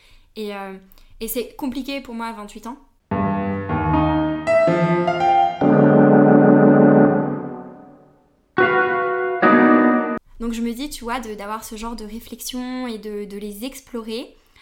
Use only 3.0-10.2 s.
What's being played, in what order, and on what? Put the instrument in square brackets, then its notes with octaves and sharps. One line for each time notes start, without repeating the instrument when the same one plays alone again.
[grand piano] G2
D#2
D#4
E5
F3
F5
G5
[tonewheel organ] D3 F#3 G#3 B3 C4 D4
[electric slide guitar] F#4 B4 F5
A#3 B3 D4 D#4 F#4 C#5